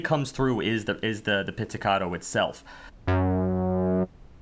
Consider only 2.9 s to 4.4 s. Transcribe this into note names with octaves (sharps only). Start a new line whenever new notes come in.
F#2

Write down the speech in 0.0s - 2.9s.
comes through is the is the the pizzicato itself.